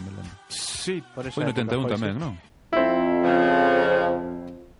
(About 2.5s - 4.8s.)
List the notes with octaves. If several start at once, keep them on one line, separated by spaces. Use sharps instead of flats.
F2 C4 E4
C#3 F3